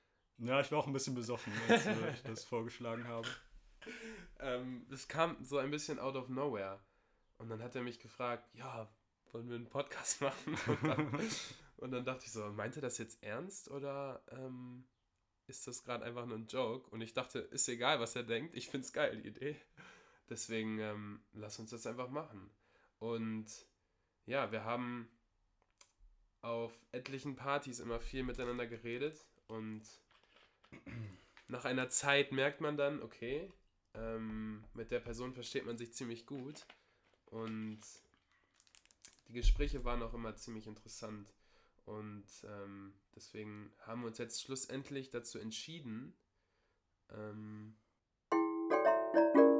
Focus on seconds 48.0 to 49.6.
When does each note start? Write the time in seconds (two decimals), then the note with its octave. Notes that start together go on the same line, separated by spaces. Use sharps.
48.32 E4 G#4 G5 C6
48.70 F#4 A4 C#5 D5 G5 C6
48.85 C#5 E5 A#5 C6
49.14 E4 C#5 D5 A#5
49.34 C#4 F4 G4 G#4 A#4 D5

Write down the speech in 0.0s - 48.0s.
ja, ich war auch ein bisschen besoffen, als äh, ich das vorgeschlagen habe. Ähm, das kam so ein bisschen out of nowhere. Und dann hat er mich gefragt, ja, wollen wir einen Podcast machen? Und dann, und dann dachte ich so, meint er das jetzt ernst oder ähm, ist das gerade einfach nur ein Joke? Und ich dachte, ist egal, was er denkt, ich finde es geil, die Idee. Deswegen ähm, lass uns das einfach machen. Und ja, wir haben auf etlichen Partys immer viel miteinander geredet und nach einer Zeit merkt man dann, okay, ähm, mit der Person versteht man sich ziemlich gut und die Gespräche waren auch immer ziemlich interessant. Und ähm, deswegen haben wir uns jetzt schlussendlich dazu entschieden, ähm,